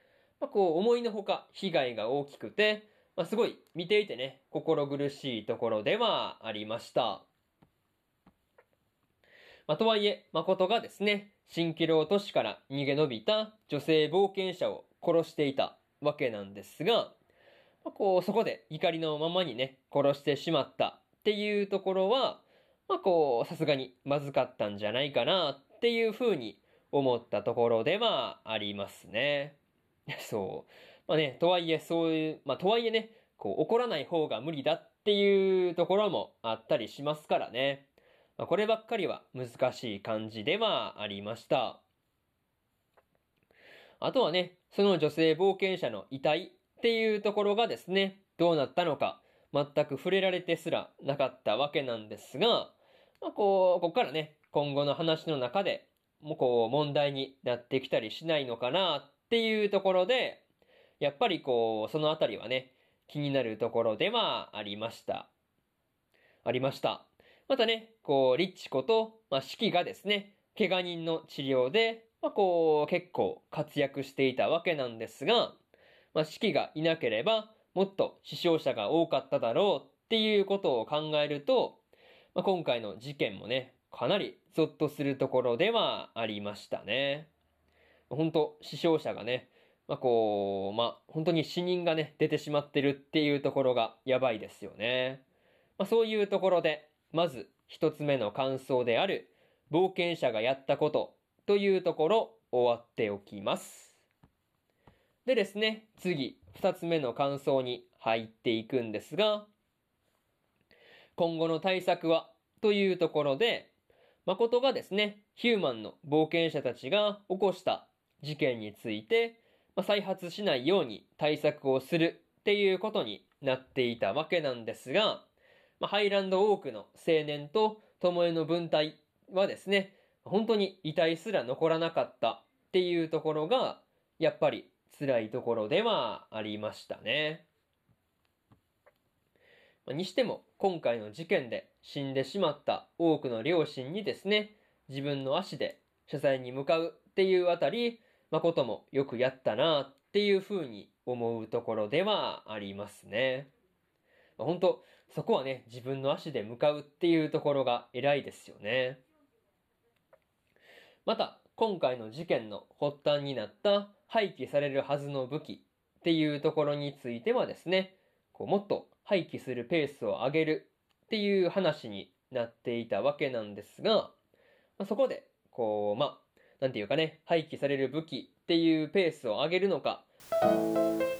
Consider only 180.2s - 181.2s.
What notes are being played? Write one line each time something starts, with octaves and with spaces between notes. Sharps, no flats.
E5
A2 E3 A3 D#5 F#5
C5 E5
C5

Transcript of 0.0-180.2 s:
まあ、こう思いのほか被害が大きくて、まあ、すごい見ていてね、心苦しいところではありました。まあ、とはいえ、誠がですね、蜃気楼都市から逃げ延びた女性冒険者を殺していたわけなんですが、まあ、こう、そこで怒りのままにね、殺してしまったっていうところは、まあ、こう、さすがにまずかったんじゃないかなっていうふうに思ったところではありますね。そう。まあね、とはいえそういう、まあとはいえね、こう怒らない方が無理だっていうところもあったりしますからね。まあ、こればっかりは難しい感じではありました。あとはね、その女性冒険者の遺体っていうところがですね、どうなったのか、全く触れられてすらなかったわけなんですが、まあ、こう、ここからね、今後の話の中で、もうこう、問題になってきたりしないのかなっていうところで、やっぱりこう、そのあたりはね、気になるところではありました。ありました。またね、こう、リッチこと、まあ、四季がですね、怪我人の治療で、まあ、こう、結構活躍していたわけなんですが、まあ、四季がいなければ、もっと死傷者が多かっただろうっていうことを考えると、まあ、今回の事件もね、かなりゾッとするところではありましたね。本当死傷者がね、まあ、こう、まあ、本当に死人がね、出てしまってるっていうところがやばいですよね。まあ、そういうところで、まず一つ目の感想である、冒険者がやったことというところ終わっておきます。でですね、次、二つ目の感想に入っていくんですが、今後の対策はというところで、誠がですね、ヒューマンの冒険者たちが起こした事件について、まあ、再発しないように対策をするっていうことになっていたわけなんですが、まあ、ハイランドオークの青年と巴の分隊はですね、本当に遺体すら残らなかったっていうところが、やっぱり辛いところではありましたね。にしても、今回の事件で死んでしまった多くの両親にですね、自分の足で謝罪に向かうっていうあたり、誠もよくやったなっていう風に思うところではありますね。本当そこはね、自分の足で向かうっていうところが偉いですよね。また、今回の事件の発端になった廃棄されるはずの武器っていうところについてはですね、こうもっと廃棄するペースを上げるっていう話になっていたわけなんですが、まあ、そこで、こう、まあ、なんていうかね、廃棄される武器っていうペースを上げるのか、